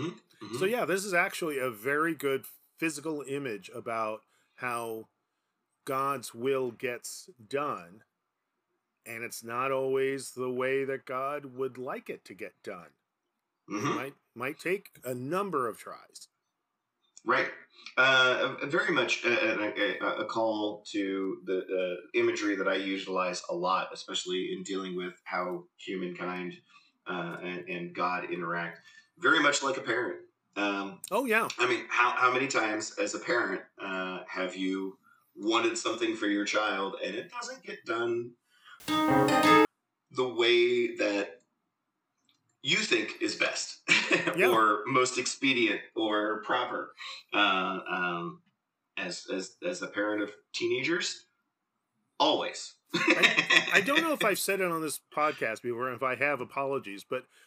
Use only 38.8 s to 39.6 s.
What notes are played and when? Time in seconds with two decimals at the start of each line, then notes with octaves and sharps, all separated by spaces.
38.88 D#4
39.08 C#3 C4
39.28 C4 D4 D#5
39.43 D#4 G#4 A4 A#5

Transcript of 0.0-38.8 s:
Mm-hmm. So, yeah, this is actually a very good physical image about how God's will gets done. And it's not always the way that God would like it to get done. Mm-hmm. might might take a number of tries. Right. Uh, very much a, a, a, call to the uh, imagery that I utilize a lot, especially in dealing with how humankind uh, and, and, God interact. Very much like a parent. Um, oh yeah. I mean, how how many times as a parent uh, have you wanted something for your child and it doesn't get done